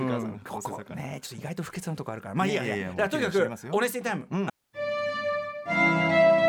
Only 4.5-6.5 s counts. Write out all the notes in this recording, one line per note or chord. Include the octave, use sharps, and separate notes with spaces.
D5
E3 G3 A#3 C#4 E4 F5
E5